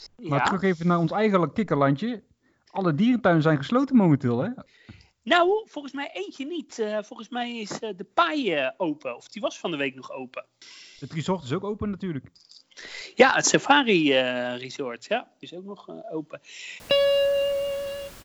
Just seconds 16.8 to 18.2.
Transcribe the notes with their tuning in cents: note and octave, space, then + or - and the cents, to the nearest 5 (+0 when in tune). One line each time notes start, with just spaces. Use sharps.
C#5 +20